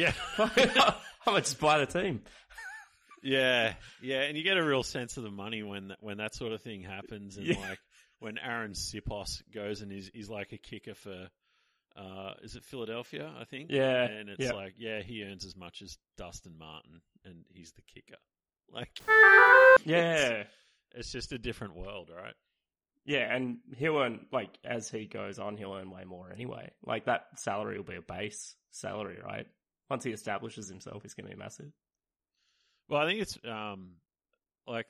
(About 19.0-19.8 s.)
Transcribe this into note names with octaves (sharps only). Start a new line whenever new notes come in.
A4
G4
B4
C5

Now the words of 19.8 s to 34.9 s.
it's- Yeah, it's just a different world, right? Yeah, and he'll earn like as he goes on, he'll earn way more anyway. Like that salary will be a base salary, right? Once he establishes himself, he's going to be massive. Well, I think it's um, like